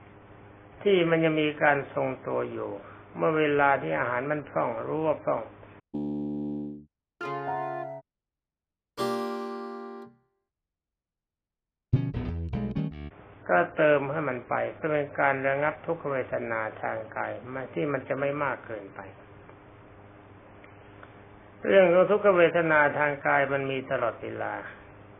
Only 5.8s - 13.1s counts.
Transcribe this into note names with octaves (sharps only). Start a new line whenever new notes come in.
D2
C#3 F4 G#4 A4
E5 F#5 A#5
A#3 D4 F4 G4
B2 D3 F3 C#4
D#1 A#1 A2 B3
E2
B1 G3 G#3
D#3 G3 A3 C#4
D2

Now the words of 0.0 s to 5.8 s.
ที่มันจะมีการทรงตัวอยู่เมื่อเวลาที่อาหารมันพร่องรู้ว่าพร่อง